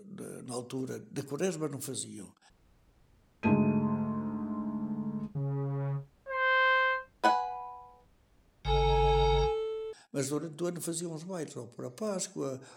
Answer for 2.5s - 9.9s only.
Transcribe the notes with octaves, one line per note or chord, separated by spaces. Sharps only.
D2 G#2 G#3 A3 D#7
C#3
C5
B4 F#5 G#5
G#1 C#3 A4 G#5 A#5